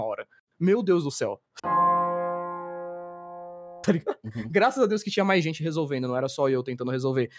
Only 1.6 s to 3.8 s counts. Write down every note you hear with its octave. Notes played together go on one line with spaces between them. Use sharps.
F3 G#5 C6